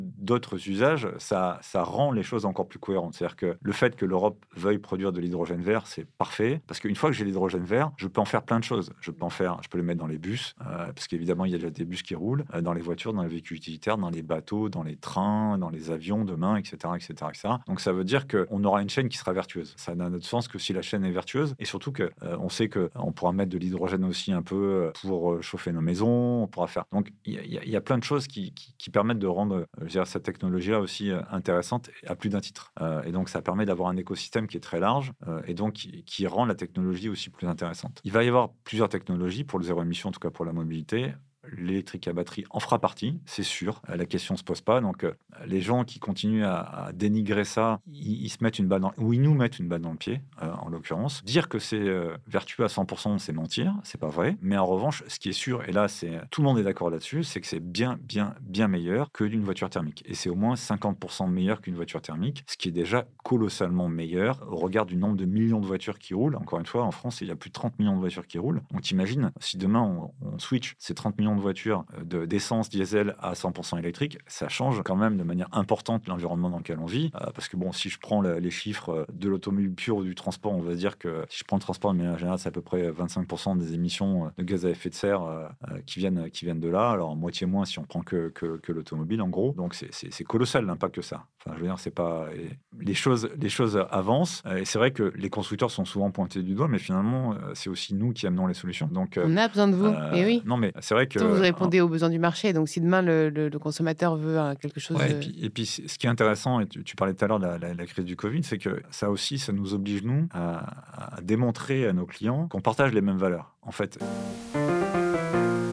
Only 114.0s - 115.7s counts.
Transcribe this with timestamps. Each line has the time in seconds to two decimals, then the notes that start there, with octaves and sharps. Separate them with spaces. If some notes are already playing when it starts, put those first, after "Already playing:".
Already playing: A2 G3 A#3
114.54 D3 D4
114.68 F3 F4
114.81 G3 G4
114.94 F3 F4
115.14 E3 E4
115.33 A#2 F3 F4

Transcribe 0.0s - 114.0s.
d'autres usages, ça, ça rend les choses encore plus cohérentes. C'est-à-dire que le fait que l'Europe veuille produire de l'hydrogène vert, c'est parfait parce qu'une fois que j'ai l'hydrogène vert, je peux en faire plein de choses. Je peux en faire, je peux le mettre dans les bus parce qu'évidemment il y a déjà des bus qui roulent, dans les voitures, dans les véhicules dans les bateaux, dans les trains, dans les avions demain, etc. etc., etc. Donc ça veut dire qu'on aura une chaîne qui sera vertueuse. Ça n'a d'autre sens que si la chaîne est vertueuse. Et surtout qu'on euh, sait qu'on pourra mettre de l'hydrogène aussi un peu euh, pour euh, chauffer nos maisons. On pourra faire. Donc il y, a plein de choses qui, permettent de rendre dire, cette technologie-là aussi intéressante à plus d'un titre. et donc ça permet d'avoir un écosystème qui est très large et donc qui rend la technologie aussi plus intéressante. Il va y avoir plusieurs technologies pour le zéro émission, en tout cas pour la mobilité l'électrique à batterie en fera partie, c'est sûr. La question se pose pas. Donc, les gens qui continuent à, dénigrer ça, ils, se mettent une balle dans, ou ils nous mettent une balle dans le pied, en l'occurrence. Dire que c'est vertueux à 100%, c'est mentir, c'est pas vrai. Mais en revanche, ce qui est sûr, et là, c'est tout le monde est d'accord là-dessus, c'est que c'est bien, bien, bien meilleur que d'une voiture thermique. Et c'est au moins 50% meilleur qu'une voiture thermique, ce qui est déjà colossalement meilleur au regard du nombre de millions de voitures qui roulent. Encore une fois, en France, il y a plus de 30 millions de voitures qui roulent. Donc t'imagines, si demain on, switch ces 30 millions de voitures euh, d'essence, diesel à 100% électrique, ça change quand même de manière importante l'environnement dans lequel on vit. Euh, parce que bon, si je prends les chiffres euh, de l'automobile pure ou du transport, on va dire que si je prends le transport de manière générale, c'est à peu près 25% des émissions de gaz à effet de serre qui, viennent, qui viennent de là. Alors moitié moins si on prend que, que, que l'automobile en gros. Donc c'est colossal l'impact que ça. Enfin, je veux dire, c'est pas les choses, les choses avancent. Et c'est vrai que les constructeurs sont souvent pointés du doigt, mais finalement, c'est aussi nous qui amenons les solutions. Donc, on a besoin de vous. et eh oui. Non, mais c'est vrai que vous répondez aux besoins du marché. Donc, si demain le, consommateur veut quelque chose. et, puis, et, puis, ce qui est intéressant, et tu, parlais tout à l'heure de la, crise du Covid, c'est que ça aussi, ça nous oblige nous à, à démontrer à nos clients qu'on partage les mêmes valeurs en fait.